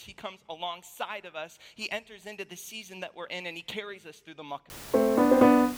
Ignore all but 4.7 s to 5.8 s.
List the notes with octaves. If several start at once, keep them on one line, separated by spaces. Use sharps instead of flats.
A3 C4
B3 D4
C4
B3 D4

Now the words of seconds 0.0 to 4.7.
He comes alongside of us. He enters into the season that we're in and he carries us through the muck